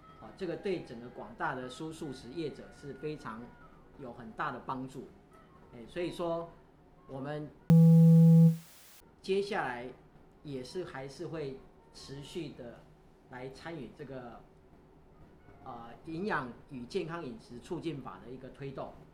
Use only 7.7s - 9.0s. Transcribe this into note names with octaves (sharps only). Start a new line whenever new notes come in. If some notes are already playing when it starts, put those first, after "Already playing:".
Already playing: E3